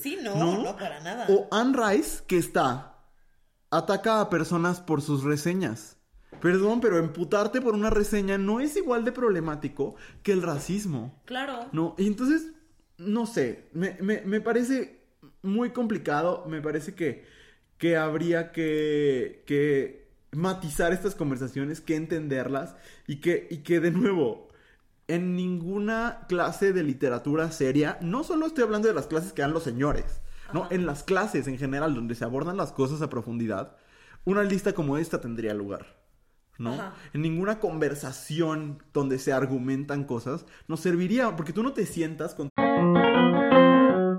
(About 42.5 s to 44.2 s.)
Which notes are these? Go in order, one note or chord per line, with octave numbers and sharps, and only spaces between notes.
A#3 C#4
F3
A#3 C#4
A#4
F3 B3 B4
A#3 C#4
F3 C4 C5
A#3 C#4
F#3